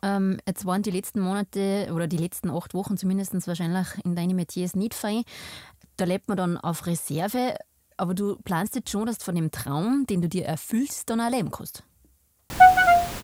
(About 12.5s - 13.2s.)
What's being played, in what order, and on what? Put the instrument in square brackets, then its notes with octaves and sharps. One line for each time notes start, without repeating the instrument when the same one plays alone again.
[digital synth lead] F#5
F#5
F5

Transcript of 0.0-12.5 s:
Ähm, jetzt waren die letzten Monate oder die letzten acht Wochen zumindest wahrscheinlich in deinen Metiers nicht fein. Da lebt man dann auf Reserve. Aber du planst jetzt schon, dass du von dem Traum, den du dir erfüllst, dann auch leben kannst.